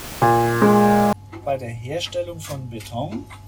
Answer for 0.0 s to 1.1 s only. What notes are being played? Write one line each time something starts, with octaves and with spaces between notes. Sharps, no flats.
A#2
G#3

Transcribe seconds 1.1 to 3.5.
bei der Herstellung von Beton